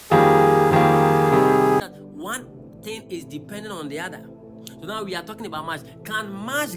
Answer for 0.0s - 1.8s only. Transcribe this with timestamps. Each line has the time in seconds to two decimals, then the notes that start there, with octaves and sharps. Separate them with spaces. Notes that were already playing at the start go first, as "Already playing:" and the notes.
0.11 F2 D#3 G3 A#3 G#4
0.71 F2 D#3 G3 A#3 G#4
1.32 C3 D#3 G3